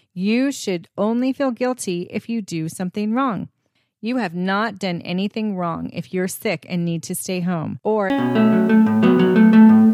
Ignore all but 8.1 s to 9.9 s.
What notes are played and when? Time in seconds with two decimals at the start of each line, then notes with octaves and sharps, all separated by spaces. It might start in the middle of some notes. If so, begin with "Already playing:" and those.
Already playing: C#4
8.18 B2
8.35 A3
8.53 F#3
8.69 A3
8.86 A2
9.03 F#3 B3
9.19 F#3
9.36 A3
9.53 A3
9.69 A2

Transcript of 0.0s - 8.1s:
You should only feel guilty if you do something wrong. You have not done anything wrong if you're sick and need to stay home, or